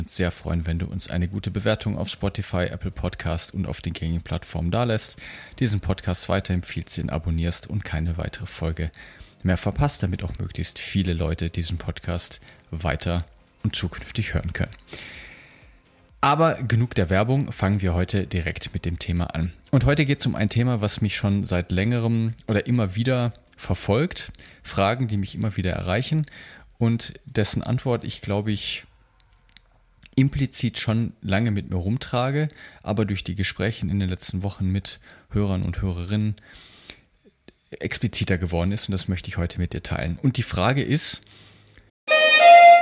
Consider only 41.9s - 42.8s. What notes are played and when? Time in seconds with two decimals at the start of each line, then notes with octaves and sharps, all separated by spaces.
42.10 D#5
42.42 F5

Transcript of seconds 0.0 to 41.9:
uns sehr freuen, wenn du uns eine gute Bewertung auf Spotify, Apple Podcast und auf den gängigen Plattformen dalässt, diesen Podcast weiterempfiehlst, ihn abonnierst und keine weitere Folge mehr verpasst, damit auch möglichst viele Leute diesen Podcast weiter und zukünftig hören können. Aber genug der Werbung, fangen wir heute direkt mit dem Thema an. Und heute geht es um ein Thema, was mich schon seit längerem oder immer wieder verfolgt, Fragen, die mich immer wieder erreichen und dessen Antwort ich glaube ich implizit schon lange mit mir rumtrage, aber durch die Gespräche in den letzten Wochen mit Hörern und Hörerinnen expliziter geworden ist und das möchte ich heute mit dir teilen. Und die Frage ist,